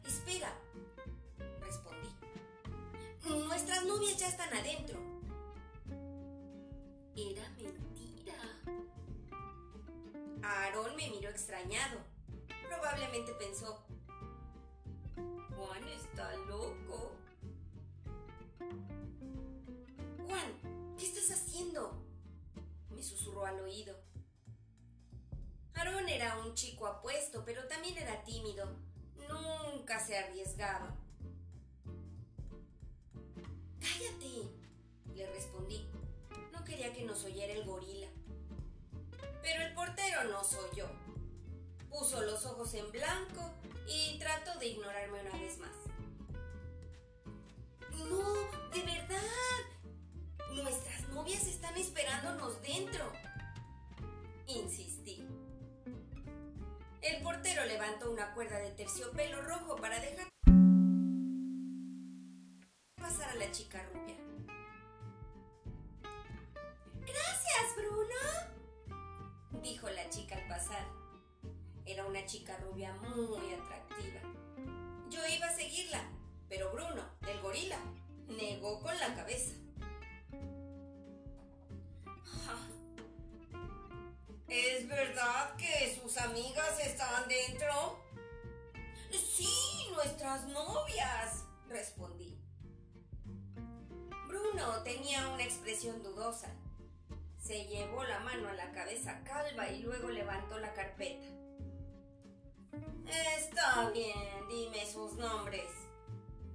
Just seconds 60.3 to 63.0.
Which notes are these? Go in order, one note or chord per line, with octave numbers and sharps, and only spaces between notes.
F#3 C4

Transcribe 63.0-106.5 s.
pasar a la chica rubia. Gracias, Bruno, dijo la chica al pasar. Era una chica rubia muy atractiva. Yo iba a seguirla, pero Bruno, el gorila, negó con la cabeza. ¿Es verdad que sus amigas están dentro? Sí, nuestras novias, respondí. Bruno tenía una expresión dudosa. Se llevó la mano a la cabeza calva y luego levantó la carpeta. Está bien, dime sus nombres.